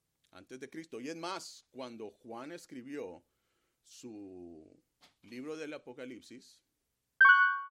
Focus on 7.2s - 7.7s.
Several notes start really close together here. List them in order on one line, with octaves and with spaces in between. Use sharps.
G6 C#6 F#6